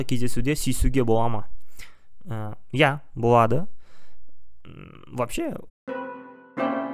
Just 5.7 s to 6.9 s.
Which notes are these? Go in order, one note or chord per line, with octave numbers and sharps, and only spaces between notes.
C4 B4
A#3 C4 C#4 E4 D5 G5